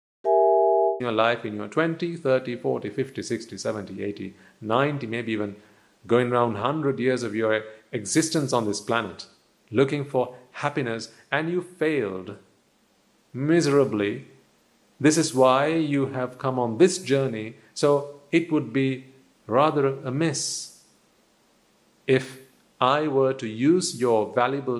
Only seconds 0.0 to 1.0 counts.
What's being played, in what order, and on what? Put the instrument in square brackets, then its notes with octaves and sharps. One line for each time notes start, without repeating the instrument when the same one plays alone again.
[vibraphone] G4 A#4 E5 G#5